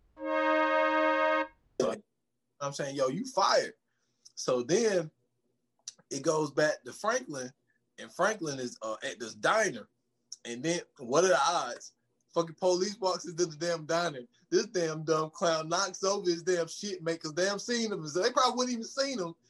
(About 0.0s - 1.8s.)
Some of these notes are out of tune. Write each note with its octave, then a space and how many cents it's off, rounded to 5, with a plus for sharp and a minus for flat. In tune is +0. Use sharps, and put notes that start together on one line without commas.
D#4 +0 C#5 -45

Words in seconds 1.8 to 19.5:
So I'm saying, yo, you fired. So then it goes back to Franklin, and Franklin is uh, at this diner. And then what are the odds? Fucking police walks into the damn diner. This damn dumb clown knocks over his damn shit make a damn seen him. So they probably wouldn't even seen him